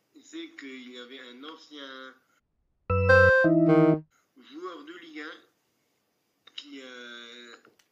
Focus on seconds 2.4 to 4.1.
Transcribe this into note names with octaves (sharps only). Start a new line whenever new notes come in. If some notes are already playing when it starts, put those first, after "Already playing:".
F#2 B4 E6
C5
E3 D#4 E4
D#3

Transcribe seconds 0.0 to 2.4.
c'est qu'il y avait un ancien